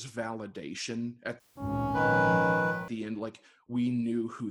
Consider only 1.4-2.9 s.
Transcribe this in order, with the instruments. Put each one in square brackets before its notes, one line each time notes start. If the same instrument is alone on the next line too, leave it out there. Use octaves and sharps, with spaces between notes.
[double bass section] G#1 A#2 [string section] C#2 [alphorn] C#4
[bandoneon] D#3 B4 [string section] F3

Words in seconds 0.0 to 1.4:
validation at